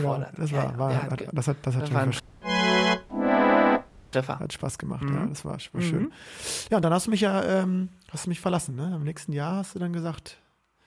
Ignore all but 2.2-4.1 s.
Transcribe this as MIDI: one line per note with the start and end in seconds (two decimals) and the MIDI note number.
2.44 2.93 54
2.44 2.93 57
2.44 2.93 71
2.44 2.93 80
2.44 2.93 84
3.12 3.75 56
3.12 3.75 59
3.12 3.75 60
3.12 3.75 62
3.12 3.75 64